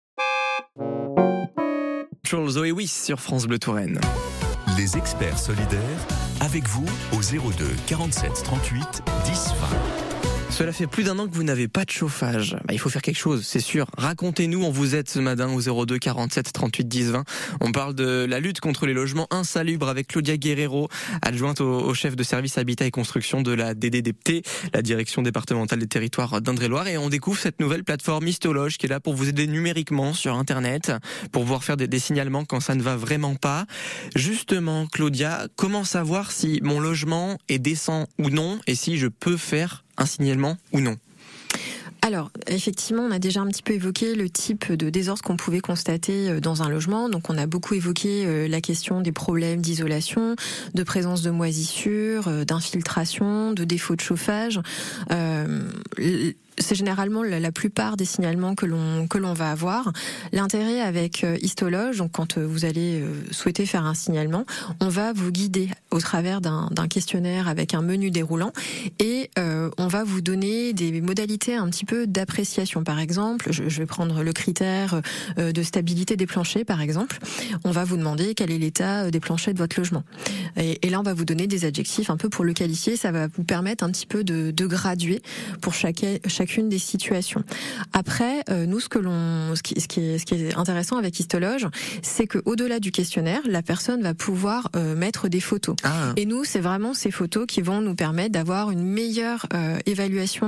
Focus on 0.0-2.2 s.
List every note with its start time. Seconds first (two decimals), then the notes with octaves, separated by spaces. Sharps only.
0.19 C5 G#5 D6
0.78 A#2 C#3
1.17 F#3 A#3 F4 G5
1.58 D4 E4 C#5 D#5